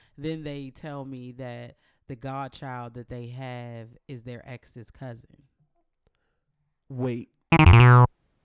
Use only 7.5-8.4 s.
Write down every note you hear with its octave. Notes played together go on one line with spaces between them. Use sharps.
E3
D#3
F2
A#2
B2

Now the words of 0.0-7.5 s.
Then they tell me that the godchild that they have is their ex's cousin. Wait,